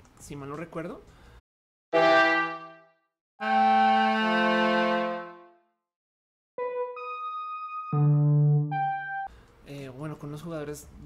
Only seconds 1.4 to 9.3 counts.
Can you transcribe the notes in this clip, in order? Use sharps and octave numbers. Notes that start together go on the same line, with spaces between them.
E3 G4
A3 G5
F3
B4
D#6
D3
G5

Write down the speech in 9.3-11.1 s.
Eh, bueno, con los jugadores